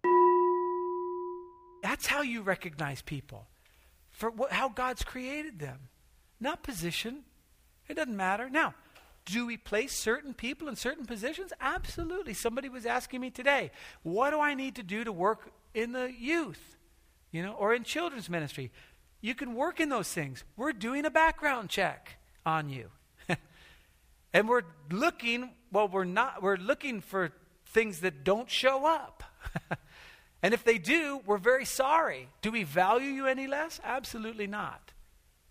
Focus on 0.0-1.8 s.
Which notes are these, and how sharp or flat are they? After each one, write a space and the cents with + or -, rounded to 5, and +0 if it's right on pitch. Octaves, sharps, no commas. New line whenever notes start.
F4 +40 B5 +0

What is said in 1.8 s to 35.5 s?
that's how you recognize people, for how God's created them, not position. It doesn't matter now. Do we place certain people in certain positions? Absolutely. Somebody was asking me today, what do I need to do to work in the youth, you know, or in children's ministry? You can work in those things. We're doing a background check on you. and we're looking, well, we're not, we're looking for things that don't show up. and if they do, we're very sorry. Do we value you any less? Absolutely not.